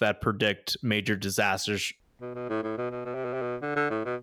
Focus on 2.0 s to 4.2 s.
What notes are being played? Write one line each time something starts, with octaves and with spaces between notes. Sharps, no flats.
B2
B2
A2
A2
B2
B2
B2
C3
B2
C3
B2
D3
D3
A2
B2